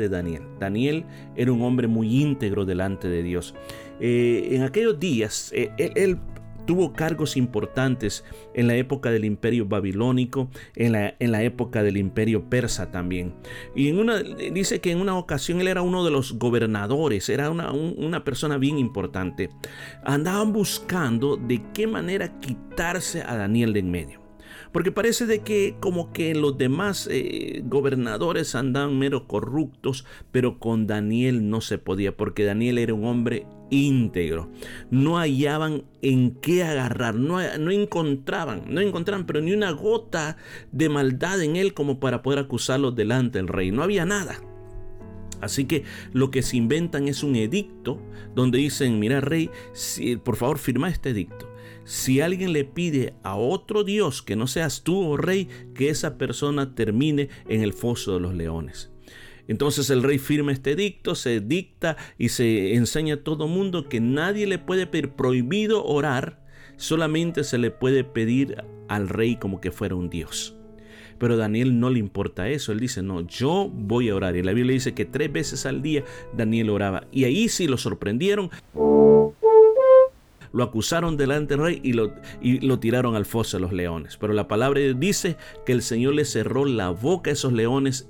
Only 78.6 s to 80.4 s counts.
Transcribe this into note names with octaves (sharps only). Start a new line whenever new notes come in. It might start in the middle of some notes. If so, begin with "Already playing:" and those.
D2 D3 A3 A4
A4
C5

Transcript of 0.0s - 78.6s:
de Daniel. Daniel era un hombre muy íntegro delante de Dios. Eh, en aquellos días, eh, él, tuvo cargos importantes en la época del imperio babilónico, en la, en la, época del imperio persa también. Y en una, dice que en una ocasión él era uno de los gobernadores, era una, una persona bien importante. Andaban buscando de qué manera quitarse a Daniel de en medio. Porque parece de que como que los demás eh, gobernadores andaban mero corruptos, pero con Daniel no se podía, porque Daniel era un hombre íntegro. No hallaban en qué agarrar, no, no, encontraban, no encontraban, pero ni una gota de maldad en él como para poder acusarlo delante del rey. No había nada. Así que lo que se inventan es un edicto donde dicen, mira rey, si, por favor firma este edicto si alguien le pide a otro Dios que no seas tú, oh rey, que esa persona termine en el foso de los leones. Entonces el rey firma este dicto, se dicta y se enseña a todo mundo que nadie le puede pedir prohibido orar, solamente se le puede pedir al rey como que fuera un Dios. Pero a Daniel no le importa eso. Él dice, no, yo voy a orar. Y la Biblia dice que tres veces al día Daniel oraba. Y ahí sí lo sorprendieron,